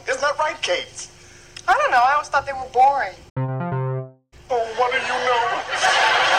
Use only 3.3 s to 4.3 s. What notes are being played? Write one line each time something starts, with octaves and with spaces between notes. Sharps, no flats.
C3
C3
F3
C3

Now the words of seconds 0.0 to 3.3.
Isn't that right, Kate? I don't know. I always thought they were boring.